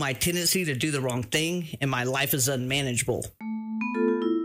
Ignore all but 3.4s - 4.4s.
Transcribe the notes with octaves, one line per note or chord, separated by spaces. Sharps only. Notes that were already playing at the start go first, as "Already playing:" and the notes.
A3
B3
F4 A4
F4
E4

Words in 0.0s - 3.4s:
my tendency to do the wrong thing and my life is unmanageable.